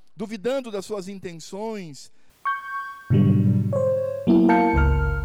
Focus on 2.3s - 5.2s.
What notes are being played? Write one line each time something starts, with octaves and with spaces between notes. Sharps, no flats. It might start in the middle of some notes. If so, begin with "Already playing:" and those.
C#6 G6
G#2 B2 D3 F#3 G3
C5 C#5
F#3 A#3 B3 E4
A#4 F5 A5 G6 C#7
G1 C#2 A#4 F6